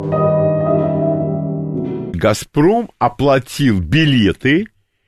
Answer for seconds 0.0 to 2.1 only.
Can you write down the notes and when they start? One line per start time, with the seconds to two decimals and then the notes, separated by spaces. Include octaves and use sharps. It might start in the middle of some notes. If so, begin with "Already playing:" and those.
Already playing: G2 D#3 G3
0.12 G2 D#3 G3 D#5
0.61 D#5
0.66 F#2 D#3 G3 E5
0.83 E5
1.02 E5
1.19 F#2 D#3 G3
1.73 C2 B2 F#3 A3